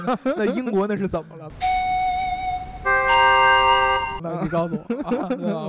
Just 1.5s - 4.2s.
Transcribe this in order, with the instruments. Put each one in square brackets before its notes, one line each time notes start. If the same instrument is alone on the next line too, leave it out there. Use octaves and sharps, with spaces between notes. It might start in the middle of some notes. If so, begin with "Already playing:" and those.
[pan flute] F#5
[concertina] G4 C5
[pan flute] A#5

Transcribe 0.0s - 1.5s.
那 那英国那是怎么了？